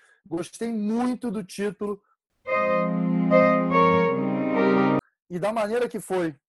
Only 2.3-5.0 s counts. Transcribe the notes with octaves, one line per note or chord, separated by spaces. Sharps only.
F3 G#3 C4 C5 D#5
C5 D#5
A#4 C#5
C#3 G3 C4 D#4
G4 A#4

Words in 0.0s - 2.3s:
gostei muito do título